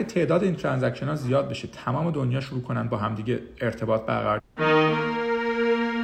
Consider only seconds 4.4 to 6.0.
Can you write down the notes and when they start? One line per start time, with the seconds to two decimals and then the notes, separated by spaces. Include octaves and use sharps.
4.59 D#3 D#4
4.91 A#3 A#4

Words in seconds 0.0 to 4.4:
تعداد این transaction ها زیاد بشه تمام دنیا شروع کنن با همدیگه ارتباط برقرار